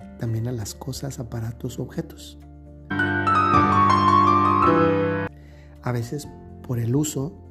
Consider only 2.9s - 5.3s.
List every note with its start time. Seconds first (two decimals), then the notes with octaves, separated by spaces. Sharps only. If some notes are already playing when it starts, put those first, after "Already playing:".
Already playing: G2 D3 G6
2.99 F#6
3.27 E6
3.35 D#6
3.53 D3 D6
3.57 G2
3.72 C#6
3.90 C6
4.08 C#6
4.27 D6
4.45 D#6
4.62 G2 E3 E6